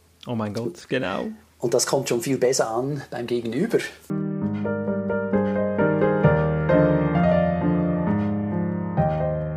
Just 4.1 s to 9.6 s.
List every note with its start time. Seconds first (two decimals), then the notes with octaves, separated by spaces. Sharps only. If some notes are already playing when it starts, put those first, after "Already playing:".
Already playing: D#3 G3 D5
4.41 G#2
4.64 A#4 D5
4.87 G3 A#4 D5
5.10 A#4 D5
5.33 G2 G#4 C5
5.55 C5 D#5
5.78 D#3 G3 A#4 D5
6.01 G#4 C5
6.23 D#2 A#4 D5
6.69 D3 F3 C5 D#5
7.15 F2 F5
7.23 D#5
7.31 D5 F5
7.61 D3 F3
8.07 G#2
8.52 F3
8.97 D#2 D#5 G5
9.20 C5 D#5